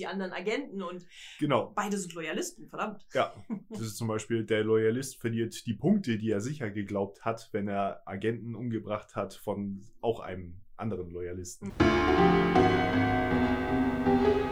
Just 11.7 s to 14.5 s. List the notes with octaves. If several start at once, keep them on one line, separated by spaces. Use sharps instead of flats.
D2 F4
F#4
F3 G4
G#1 F#4
G#1
E2
C3
E2 G4
G#4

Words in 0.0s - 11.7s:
die anderen Agenten und Genau. beide sind Loyalisten, verdammt. Ja, das ist zum Beispiel, der Loyalist verliert die Punkte, die er sicher geglaubt hat, wenn er Agenten umgebracht hat von auch einem anderen Loyalisten.